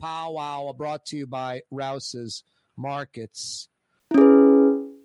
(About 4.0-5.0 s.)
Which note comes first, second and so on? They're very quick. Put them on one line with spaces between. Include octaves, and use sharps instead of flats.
E4 C#4 G#4 B4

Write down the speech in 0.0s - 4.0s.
powwow brought to you by Rouse's Markets.